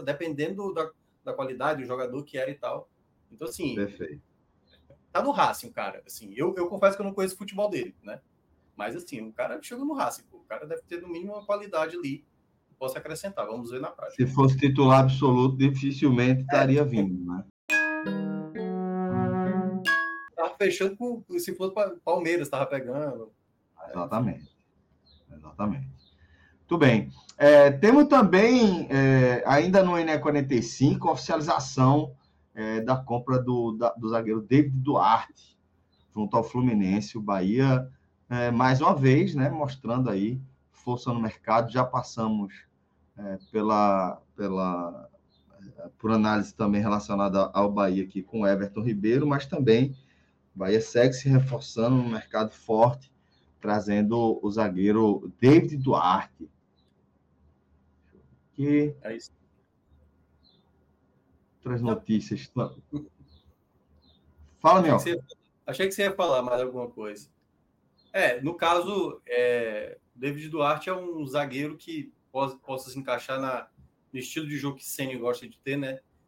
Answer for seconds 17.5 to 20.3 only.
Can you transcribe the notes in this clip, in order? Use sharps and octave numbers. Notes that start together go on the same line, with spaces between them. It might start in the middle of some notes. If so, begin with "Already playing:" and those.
D#4 B5 G#6 D#7
D#3 G3 B4 F6
F#3 A3 A4
G#2 B2
C3 G3 G#3
E4 C#6 G#6 F7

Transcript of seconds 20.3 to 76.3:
Tava fechando com. Se fosse Palmeiras, tava pegando. Exatamente. Exatamente. Muito bem. É, temos também, é, ainda no ENE 45, oficialização é, da compra do, da, do zagueiro David Duarte, junto ao Fluminense. O Bahia, é, mais uma vez, né, mostrando aí força no mercado. Já passamos é, pela, pela, é, por análise também relacionada ao Bahia aqui com Everton Ribeiro, mas também Bahia segue se reforçando no mercado forte, trazendo o zagueiro David Duarte que. É isso. Outras notícias. Fala, meu. Achei que você ia falar mais alguma coisa. É, no caso, é, David Duarte é um zagueiro que possa, possa se encaixar na, no estilo de jogo que Senna gosta de ter, né?